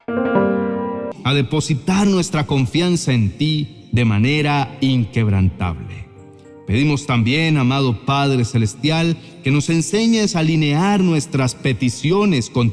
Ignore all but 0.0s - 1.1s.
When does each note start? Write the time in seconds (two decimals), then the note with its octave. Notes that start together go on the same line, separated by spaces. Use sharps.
0.08 A#3
0.17 C4
0.25 A#3
0.35 G3